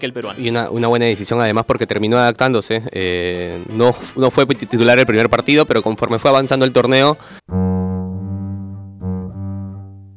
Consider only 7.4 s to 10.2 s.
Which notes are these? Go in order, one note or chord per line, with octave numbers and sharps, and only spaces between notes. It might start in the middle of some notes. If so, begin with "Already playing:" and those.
F#2
G2
F#2
G2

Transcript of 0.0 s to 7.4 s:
que el peruano. Y una, una buena decisión además porque terminó adaptándose. Eh, no, no fue titular el primer partido, pero conforme fue avanzando el torneo,